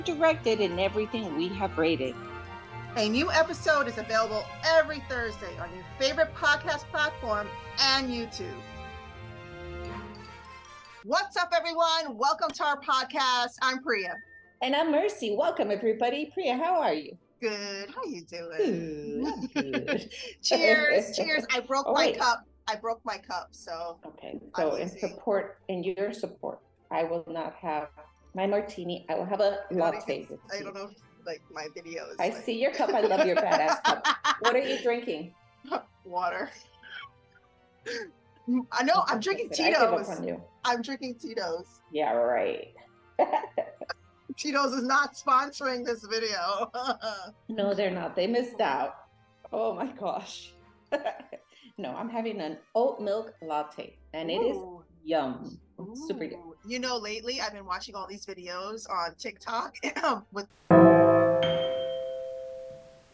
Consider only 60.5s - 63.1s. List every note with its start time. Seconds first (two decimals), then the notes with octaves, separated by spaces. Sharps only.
60.71 A1 C5 E5
61.43 G7